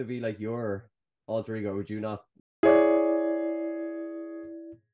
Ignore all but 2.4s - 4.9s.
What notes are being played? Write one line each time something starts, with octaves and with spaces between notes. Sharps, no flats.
E4 G#4 C#5 D5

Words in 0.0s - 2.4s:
be like your alter ego? Would you not